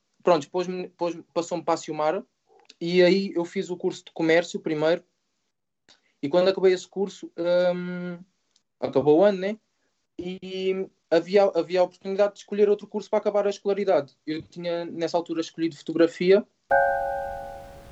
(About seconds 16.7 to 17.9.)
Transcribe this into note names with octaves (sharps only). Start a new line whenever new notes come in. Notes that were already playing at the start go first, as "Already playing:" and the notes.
C#5 F5 G5 G#5 F#6 G6